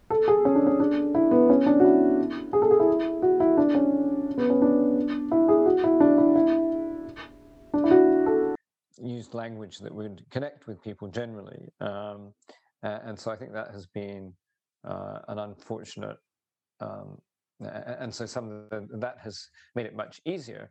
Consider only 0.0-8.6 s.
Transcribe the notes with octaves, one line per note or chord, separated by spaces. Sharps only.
A4
G#4
C#4
D4
C#4
D4
E4
B3
C#4
D4
F#4
E4
G#4
A4
G#4
E4
F#4
E4
D4
C#4
B3
C#4
D4
E4
G#4
F#4
E4
D4
E4
E4
D4
E4
F#4
A4